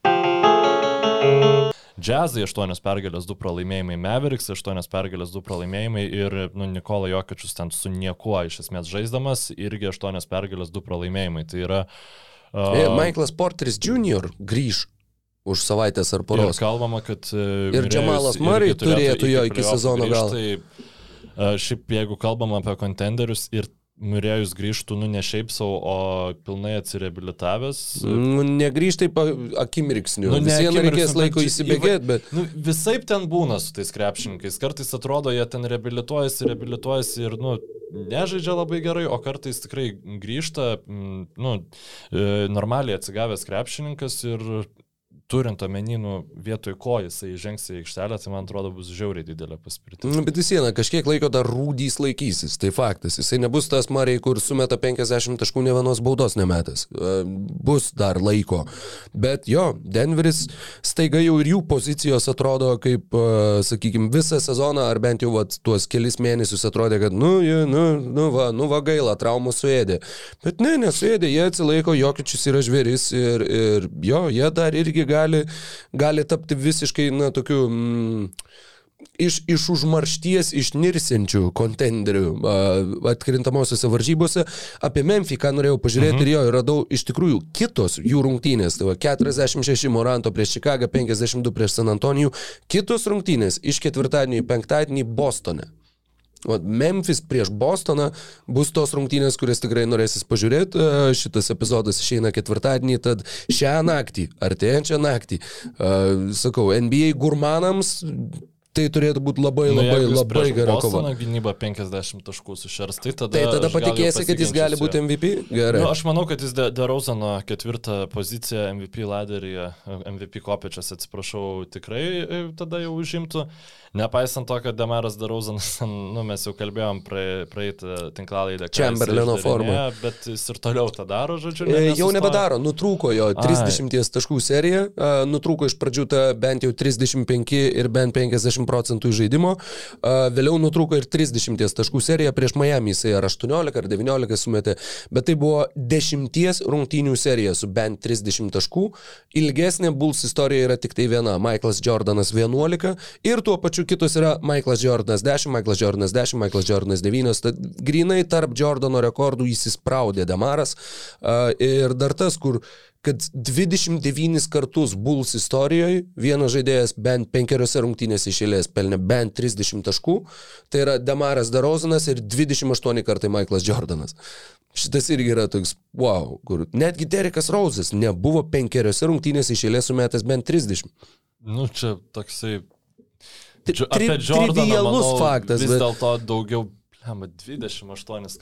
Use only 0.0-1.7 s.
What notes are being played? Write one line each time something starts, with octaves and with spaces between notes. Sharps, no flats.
F3 G4
F3
A3 G#4
C#4
C#4
A3
C#3
A3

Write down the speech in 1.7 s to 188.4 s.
Jazzai 8 pergalės, 2 pralaimėjimai, Mavericks 8 pergalės, 2 pralaimėjimai ir nu, Nikola Jokičius ten su niekuo iš esmės žaisdamas irgi 8 pergalės, 2 pralaimėjimai. Tai yra... Uh, hey, Michaelas Porteris Jr. grįž už savaitės ar poros. Ir kalbama, kad... Ir Džemalas Murray turėtų jo iki sezono galo. Tai, šiaip jeigu kalbam apie kontenderius ir Murėjus grįžtų, nu ne šiaip savo, o pilnai atsireabilitavęs. Nu, negrįžtai akimirksniu. Nu, ne Visieną reikės laiko įsibėgėti, bet... Nu, visai ten būna su tais krepšininkais. Kartais atrodo, jie ten reabilituojasi, reabilituojasi ir, nu, nežaidžia labai gerai, o kartais tikrai grįžta, nu, e, normaliai atsigavęs krepšininkas ir turint omeninų vietoj ko jisai žengs į aikštelę, tai man atrodo bus žiauriai didelė paspirtis. Nu, bet vis viena, kažkiek laiko dar rūdys laikysis, tai faktas. Jisai nebus tas Mariai, kur sumeta 50 taškų ne vienos baudos nemetęs. E, bus dar laiko. Bet jo, Denveris staiga jau ir jų pozicijos atrodo kaip, e, sakykime, visą sezoną, ar bent jau vat, tuos kelis mėnesius atrodė, kad, nu, nu, nu, va, nu, va gaila, traumų suėdė. Bet ne, nesuėdė, jie atsilaiko, jokičius yra žvėris ir, ir jo, jie dar irgi gali gali, tapti visiškai, na, tokiu... Mm, iš, iš užmaršties išnirsiančių kontenderių atkrintamosiose varžybose. Apie Memphį, ką norėjau pažiūrėti, mhm. ir jo, radau iš tikrųjų kitos jų rungtynės. Tai va, 46 Moranto prieš Čikagą, 52 prieš San Antonijų. Kitos rungtynės iš ketvirtadienio į penktadienį Bostone. O Memphis prieš Bostoną bus tos rungtynės, kurias tikrai norėsis pažiūrėti. E, šitas epizodas išeina ketvirtadienį, tad šią naktį, artėjančią naktį, e, sakau, NBA gurmanams tai turėtų būti labai, nu, labai, labai gera kova. Mano gynyba 50 taškų sušers, tai tada... Tai tada patikėsi, kad jis gali būti MVP? Gerai. Nu, aš manau, kad jis Derauzano ketvirtą poziciją MVP laderyje, MVP kopiečias, atsiprašau, tikrai e, tada jau užimtų. Nepaisant to, kad Demaras Darauzanas, nu, mes jau kalbėjom praeitą tinklalaidą. Chamberlaino formą. Bet jis ir toliau tą daro, žodžiu. E, jau nebedaro, nutrūko jo 30 Ai. taškų serija, nutrūko iš pradžių ta bent jau 35 ir bent 50 procentų žaidimo, vėliau nutrūko ir 30 taškų serija. Prieš Miami, jisai ar 18 ar 19 sumetė, bet tai buvo 10 rungtynių serija su bent 30 taškų, ilgesnė Bulls istorija yra tik tai viena, Michaelas Jordanas 11 ir tuo pačiu kitus yra Michaelas Jordanas 10, Michaelas Jordanas 10, Michaelas Jordanas 9. Tad grinai tarp Jordano rekordų įsispraudė Demaras. Ir dar tas, kur kad 29 kartus Bulls istorijoje vienas žaidėjas bent penkeriose rungtynėse išėlės pelnė bent 30 taškų, tai yra Demaras Darozanas ir 28 kartai Michaelas Jordanas. Šitas irgi yra toks, wow, kur netgi Derekas Rauzas nebuvo penkeriose rungtynėse išėlės sumetęs bent 30. Nu, čia toksai tri, trivialus manau, faktas. Vis bet... dėlto daugiau, lemba, 28